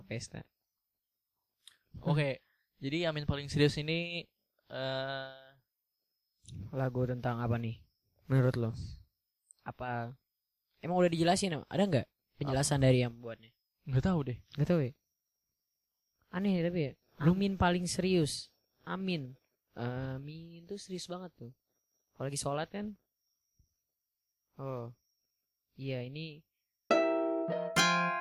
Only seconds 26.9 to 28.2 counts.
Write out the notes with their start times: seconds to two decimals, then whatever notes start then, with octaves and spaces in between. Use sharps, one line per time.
26.91 E4 G4 A#4 E5
27.48 F3 A#4 D#5
27.76 F3 F4 G5 G#5